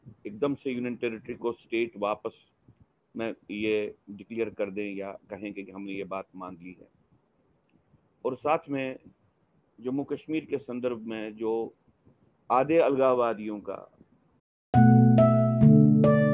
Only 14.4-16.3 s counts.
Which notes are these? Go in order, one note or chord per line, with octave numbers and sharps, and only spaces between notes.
B2 A3 F#5
E5
D3 A3
D5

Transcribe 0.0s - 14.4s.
एकदम से यूनियन टेरिटरी को स्टेट वापस में ये डिक्लेयर कर दें या कहें कि हमने ये बात मान ली है। और साथ में जम्मू कश्मीर के संदर्भ में जो आधे अलगाववादियों का,